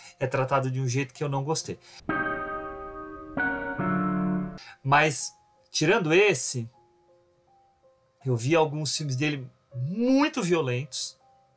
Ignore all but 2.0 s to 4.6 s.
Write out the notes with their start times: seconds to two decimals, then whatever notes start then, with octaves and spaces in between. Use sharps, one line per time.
2.09 D#4 G4 C#5 D#5
3.37 C#4 A#4 F#5
3.78 D3 F#3 F4 E5